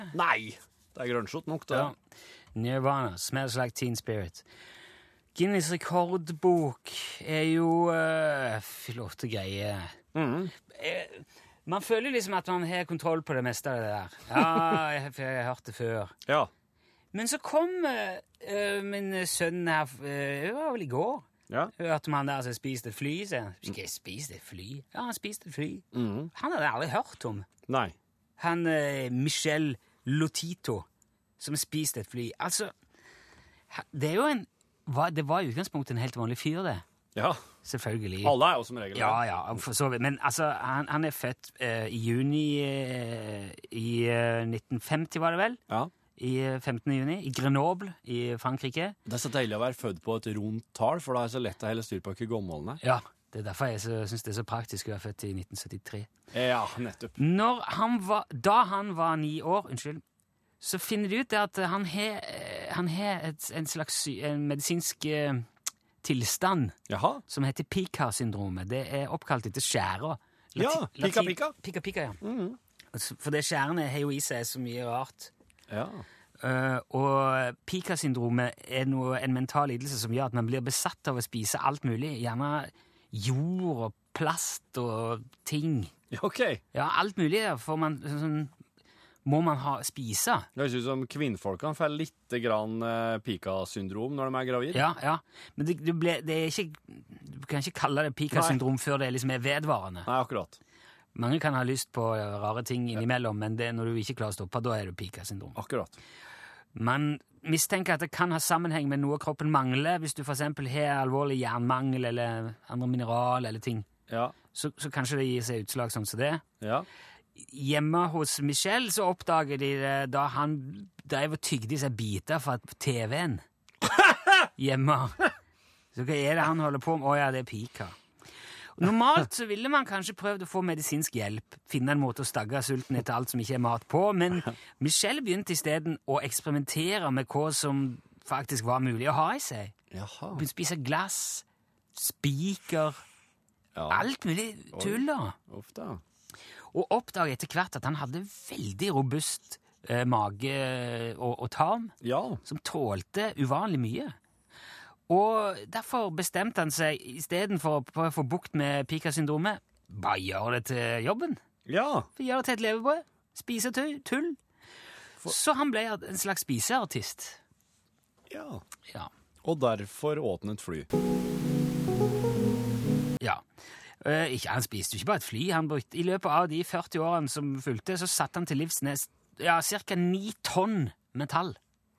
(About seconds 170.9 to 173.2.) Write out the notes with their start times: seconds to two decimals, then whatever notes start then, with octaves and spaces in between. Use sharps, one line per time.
170.93 D#3 F#3 B3 G#4
171.41 D3 F3 B3
171.88 B2 G#3 B3 F#4
172.00 G#4
172.12 G#4
172.24 A#4
172.36 A#2 G#3 B3
172.83 D3 G#3 B3